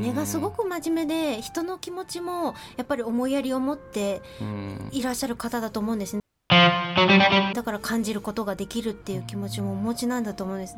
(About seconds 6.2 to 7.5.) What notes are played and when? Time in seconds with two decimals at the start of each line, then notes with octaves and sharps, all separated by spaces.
6.52 F3
6.98 F#3
7.10 G3
7.20 G3
7.32 G3